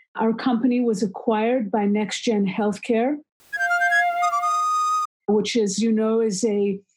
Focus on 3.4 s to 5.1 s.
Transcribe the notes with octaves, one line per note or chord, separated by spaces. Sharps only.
G#6
F5 G6
F6
G6
G#6
D#6
D6
D#6